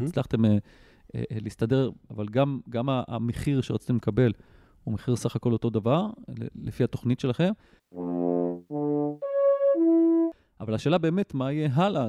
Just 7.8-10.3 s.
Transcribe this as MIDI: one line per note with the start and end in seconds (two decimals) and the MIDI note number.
7.95 8.51 41
8.71 9.09 50
9.23 9.72 73
9.75 10.25 64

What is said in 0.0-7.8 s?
הצלחתם אה, אה, להסתדר, אבל גם, גם המחיר שרציתם לקבל הוא מחיר סך הכל אותו דבר, לפי התוכנית שלכם.